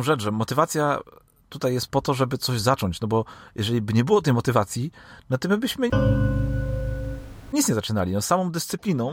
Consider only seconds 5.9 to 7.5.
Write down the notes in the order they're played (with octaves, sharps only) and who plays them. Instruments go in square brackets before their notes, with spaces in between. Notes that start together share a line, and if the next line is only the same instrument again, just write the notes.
[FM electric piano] A1 G#2 C3 C#4 C5 F#6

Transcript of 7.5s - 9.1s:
nic nie zaczynali. No samą dyscypliną